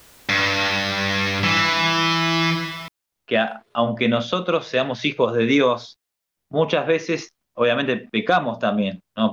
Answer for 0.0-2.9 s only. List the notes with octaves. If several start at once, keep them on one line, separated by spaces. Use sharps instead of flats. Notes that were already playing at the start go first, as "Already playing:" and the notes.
G2
E3